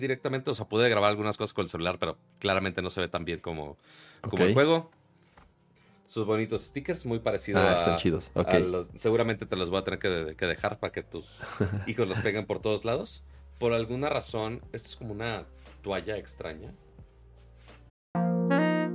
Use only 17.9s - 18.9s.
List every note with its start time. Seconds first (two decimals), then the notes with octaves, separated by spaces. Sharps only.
18.15 F3 A#3
18.50 C#4
18.58 D#4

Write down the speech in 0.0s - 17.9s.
directamente. O sea, pude grabar algunas cosas con el celular, pero claramente no se ve tan bien como, como el juego sus bonitos stickers, muy parecidos ah, están chidos. los, seguramente te los voy a tener que, dejar para que tus hijos los peguen por todos lados. Por alguna razón, esto es como una toalla extraña.